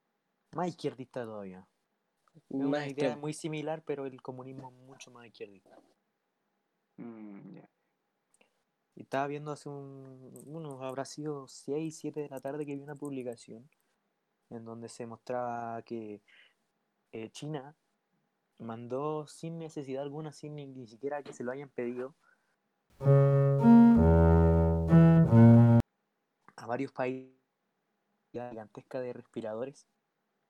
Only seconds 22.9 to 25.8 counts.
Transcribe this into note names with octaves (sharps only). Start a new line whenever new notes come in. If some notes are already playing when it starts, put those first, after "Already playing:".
C#3
A#3
E2
E3
A#2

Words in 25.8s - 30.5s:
a varios países gigantesca de respiradores